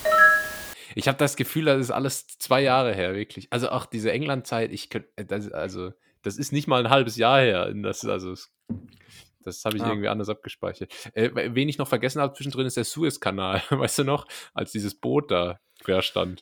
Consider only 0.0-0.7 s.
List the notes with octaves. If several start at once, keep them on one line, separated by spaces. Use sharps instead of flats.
D#5
E6
G#6